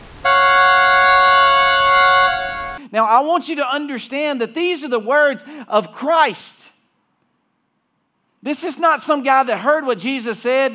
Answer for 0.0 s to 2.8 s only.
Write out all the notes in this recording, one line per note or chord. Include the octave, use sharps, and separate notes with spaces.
C#5 F5 F#5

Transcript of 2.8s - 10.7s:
Now, I want you to understand that these are the words of Christ. This is not some guy that heard what Jesus said.